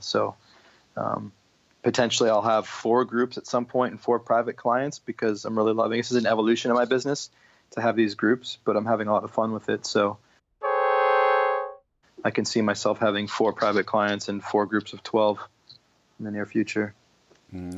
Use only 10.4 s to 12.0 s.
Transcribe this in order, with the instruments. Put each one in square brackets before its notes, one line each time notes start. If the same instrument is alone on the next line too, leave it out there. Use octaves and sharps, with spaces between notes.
[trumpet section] G#4 A4 C5 C#5 G5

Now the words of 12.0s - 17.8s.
I can see myself having four private clients and four groups of 12 in the near future, mm.